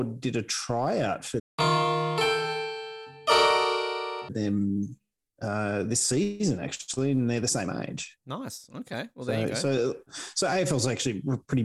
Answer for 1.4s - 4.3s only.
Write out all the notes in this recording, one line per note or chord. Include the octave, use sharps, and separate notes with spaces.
D#3 F4
A4 G5
F#4 A4 A#4 D5 D#5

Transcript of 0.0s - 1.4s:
did a tryout for